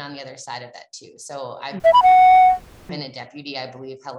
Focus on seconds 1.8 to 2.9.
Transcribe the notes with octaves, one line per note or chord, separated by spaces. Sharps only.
E5
B5
F#5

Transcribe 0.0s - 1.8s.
on the other side of that too. So I've mm-hmm.